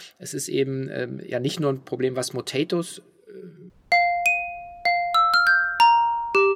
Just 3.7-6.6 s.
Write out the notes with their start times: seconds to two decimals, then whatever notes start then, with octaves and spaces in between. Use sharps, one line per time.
3.92 F5
4.26 D#7
4.85 F5
5.14 E6
5.34 F6
5.47 G6
5.80 A#5
6.35 G4